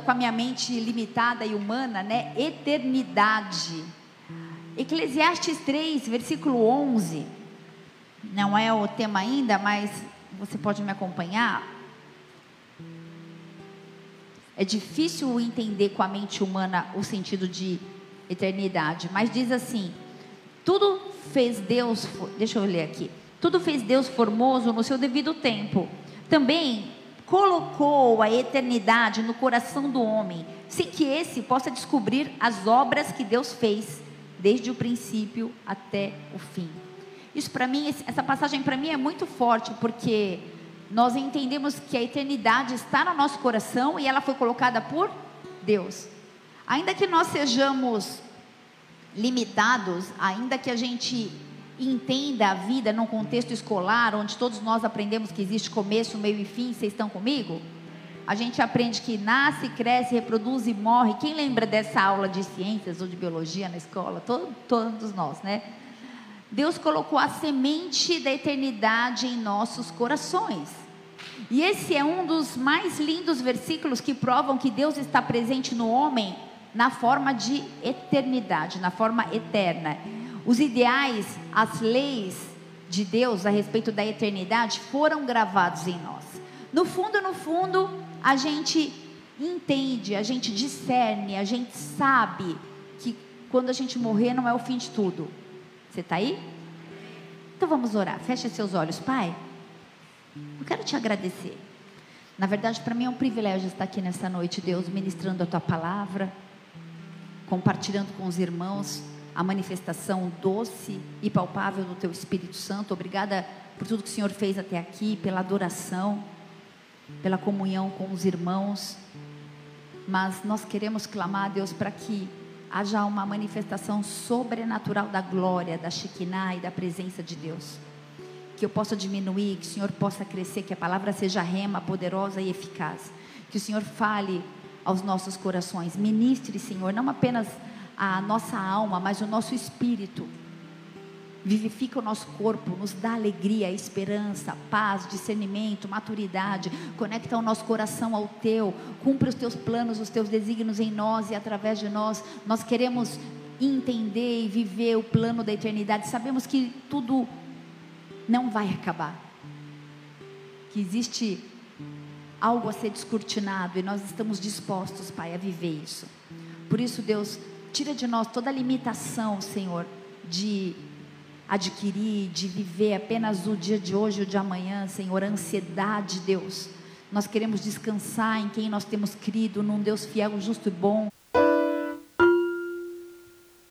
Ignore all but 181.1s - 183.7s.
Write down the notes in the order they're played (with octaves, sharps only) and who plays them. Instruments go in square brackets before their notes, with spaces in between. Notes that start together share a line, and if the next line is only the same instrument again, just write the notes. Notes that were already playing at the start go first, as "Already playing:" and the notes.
[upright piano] D4 E4 B4
[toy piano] F4 C#6 [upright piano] F6